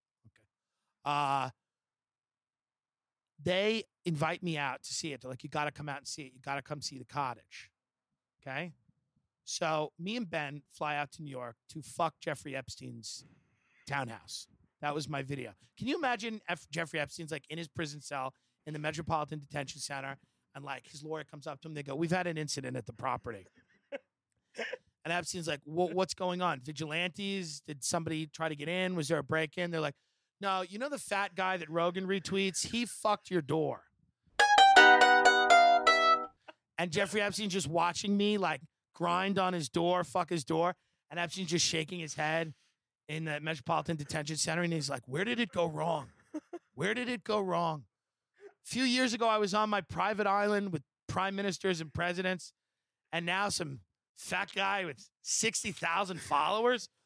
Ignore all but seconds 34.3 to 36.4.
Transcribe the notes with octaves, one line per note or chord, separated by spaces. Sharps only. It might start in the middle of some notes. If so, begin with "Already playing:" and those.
G#5
G5
B3 D#4 G4 F#5
F#5
F#5
F5
E5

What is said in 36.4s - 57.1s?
And Jeffrey Epstein's just watching me like grind on his door, fuck his door, and Epstein's just shaking his head in the Metropolitan Detention Center, and he's like, "Where did it go wrong? Where did it go wrong?" A few years ago, I was on my private island with prime ministers and presidents, and now some fat guy with 60,000 followers